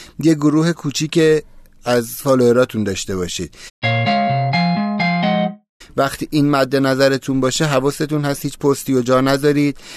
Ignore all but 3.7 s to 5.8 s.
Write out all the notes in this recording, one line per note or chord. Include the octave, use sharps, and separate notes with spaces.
A#2 C#5 F5
G#3 C#5 F5
C3
F3 F5 G#5
G#3
F3 F5 G#5
G#3 D#5 F#5